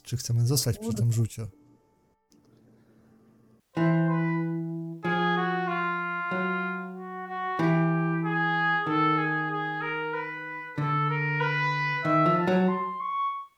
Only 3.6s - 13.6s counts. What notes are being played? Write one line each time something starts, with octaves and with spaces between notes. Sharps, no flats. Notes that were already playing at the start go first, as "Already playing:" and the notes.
E3 C5
B4
F3 G#4
F#4
F4
F#3
F#4
F#4
E3 G4
G#4
D#3 A4
G#4
G#4
A#4
B4
D3 A4
A#4
B4
D#3 E5
F3
A5
F#3
C6
C#6